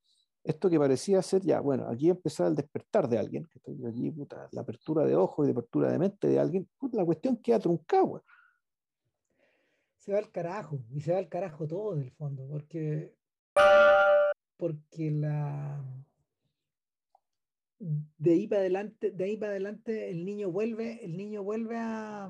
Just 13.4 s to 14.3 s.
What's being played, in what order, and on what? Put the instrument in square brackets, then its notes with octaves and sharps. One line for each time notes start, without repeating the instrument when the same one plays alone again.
[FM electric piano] D5 G5 D#6 F6 F#6